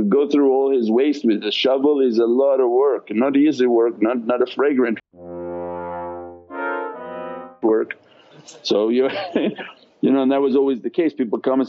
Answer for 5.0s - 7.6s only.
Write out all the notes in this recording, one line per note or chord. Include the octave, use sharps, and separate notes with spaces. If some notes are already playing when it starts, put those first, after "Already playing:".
F2
C#4 D#4 F4 A4 A#4 C5
F2 F#3 B3 C4 D#5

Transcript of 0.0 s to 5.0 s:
go through all his waste with a shovel is a lot of work, not easy work, not, not a fragrant